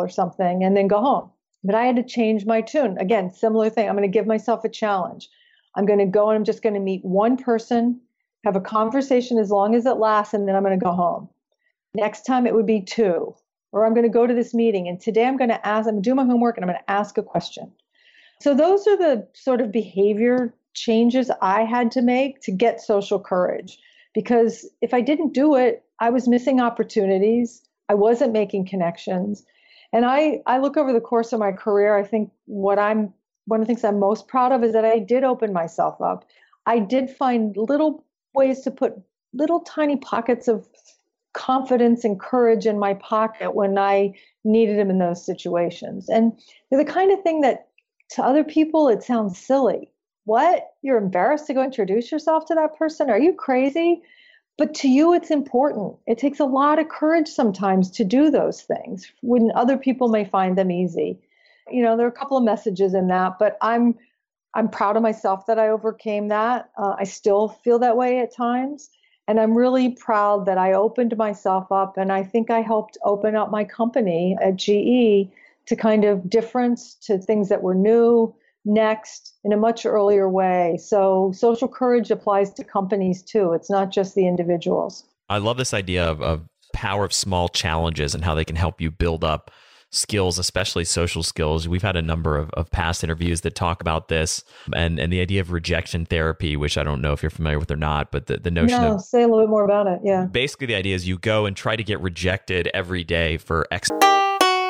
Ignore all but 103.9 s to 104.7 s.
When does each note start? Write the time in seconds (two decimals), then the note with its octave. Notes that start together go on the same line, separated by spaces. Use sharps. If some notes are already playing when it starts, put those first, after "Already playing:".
Already playing: D#3 G#3
104.02 G4
104.41 F#4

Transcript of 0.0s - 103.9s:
or something and then go home. But I had to change my tune. Again, similar thing. I'm going to give myself a challenge. I'm going to go and I'm just going to meet one person, have a conversation as long as it lasts, and then I'm going to go home. Next time it would be two. Or I'm going to go to this meeting. And today I'm going to ask, I'm going to do my homework and I'm going to ask a question. So those are the sort of behavior changes I had to make to get social courage. Because if I didn't do it, I was missing opportunities. I wasn't making connections. And I, I look over the course of my career, I think what I'm one of the things I'm most proud of is that I did open myself up. I did find little ways to put little tiny pockets of confidence and courage in my pocket when I needed them in those situations. And they're the kind of thing that to other people it sounds silly. What? You're embarrassed to go introduce yourself to that person? Are you crazy? But to you, it's important. It takes a lot of courage sometimes to do those things when other people may find them easy. You know, there are a couple of messages in that, but I'm I'm proud of myself that I overcame that. Uh, I still feel that way at times. And I'm really proud that I opened myself up and I think I helped open up my company at GE to kind of difference to things that were new, next, in a much earlier way. So social courage applies to companies too. It's not just the individuals. I love this idea of, of power of small challenges and how they can help you build up skills, especially social skills. We've had a number of, of past interviews that talk about this and, and the idea of rejection therapy, which I don't know if you're familiar with or not, but the, the notion no, of say a little bit more about it. Yeah. Basically, the idea is you go and try to get rejected every day for X